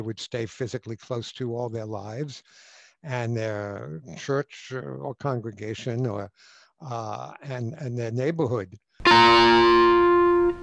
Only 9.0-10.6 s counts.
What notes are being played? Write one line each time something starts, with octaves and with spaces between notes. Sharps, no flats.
F4 A#5